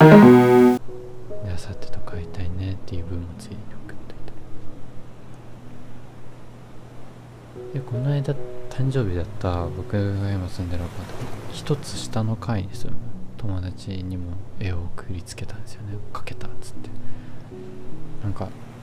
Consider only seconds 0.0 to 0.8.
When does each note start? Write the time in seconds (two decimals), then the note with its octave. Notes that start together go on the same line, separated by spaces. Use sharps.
0.01 D#3
0.11 G#3
0.22 B2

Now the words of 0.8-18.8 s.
であさってと買いたいねっていう分もついでに送っといたでこの間誕生日だった僕が今住んでるアパート一つ下の階に住む友達にも絵を送りつけたんですよね。描けたっつって。なんか